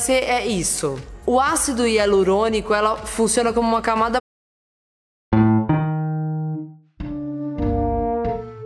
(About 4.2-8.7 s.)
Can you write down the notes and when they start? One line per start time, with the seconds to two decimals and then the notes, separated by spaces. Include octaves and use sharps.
5.33 A2
5.69 D#3
7.00 C#3 D4
7.58 G1 C#2 A#3
8.25 A#2 A4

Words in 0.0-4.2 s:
C é isso. O ácido hialurônico ela funciona como uma camada